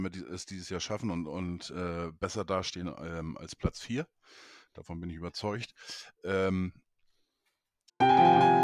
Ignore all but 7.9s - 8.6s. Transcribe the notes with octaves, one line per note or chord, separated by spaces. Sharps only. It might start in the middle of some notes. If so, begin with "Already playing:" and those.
C3 G5
G#5
F3 G5
G#5
G5
C3 G#5